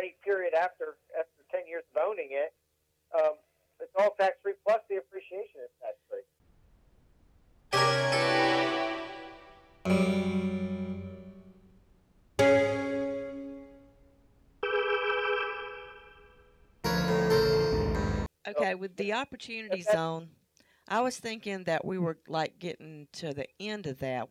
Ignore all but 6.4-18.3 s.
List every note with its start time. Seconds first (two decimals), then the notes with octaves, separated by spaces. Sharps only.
7.73 C3 C#4 D4 G4 A#4 G#6
8.12 E4 F#4 G4 A4 B4
9.86 F#2 G3
12.39 C#4 G#4
14.63 G#4 B4 D6 E6 G6
16.85 D2 F3 A#4 B4 C#5
17.08 A2
17.30 A1 C#3 A4 A#4 C5
17.71 A#1 D#2 G#2
17.95 G2